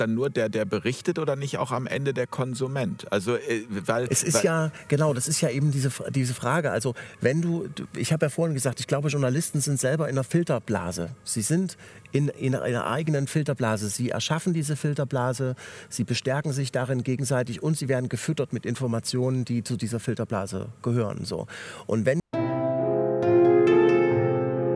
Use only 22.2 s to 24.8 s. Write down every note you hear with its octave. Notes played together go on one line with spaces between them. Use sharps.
C3 E4
F3 G#3 C4
C3 F4
G#4
F3 G#3 C4 A4
A4
C3
F3 G#3 C4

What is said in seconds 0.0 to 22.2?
dann nur der, der berichtet oder nicht auch am Ende der Konsument? Also, äh, weil, Es ist weil, ja, genau, das ist ja eben diese, diese Frage. Also, wenn du, ich habe ja vorhin gesagt, ich glaube, Journalisten sind selber in einer Filterblase. Sie sind in, in einer eigenen Filterblase. Sie erschaffen diese Filterblase, sie bestärken sich darin gegenseitig und sie werden gefüttert mit Informationen, die zu dieser Filterblase gehören. So. Und wenn